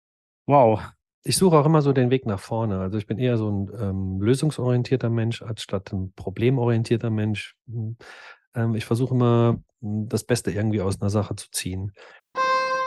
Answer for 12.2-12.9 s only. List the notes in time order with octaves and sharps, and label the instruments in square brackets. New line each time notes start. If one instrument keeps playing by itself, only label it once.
[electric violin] C5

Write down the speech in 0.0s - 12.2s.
wow. Ich suche auch immer so den Weg nach vorne. Also ich bin eher so ein ähm, lösungsorientierter Mensch als statt ein problemorientierter Mensch. Hm. Ähm, ich versuche immer hm, das Beste irgendwie aus einer Sache zu ziehen.